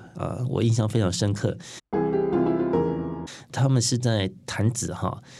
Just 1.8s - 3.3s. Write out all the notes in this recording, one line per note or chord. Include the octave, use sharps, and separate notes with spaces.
C2 C3 E3 G#4
G4
C2 C3 E3 F4
E4
F4
F1 E2 C#3 E3 A#4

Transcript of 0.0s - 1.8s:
啊、呃，我印象非常深刻，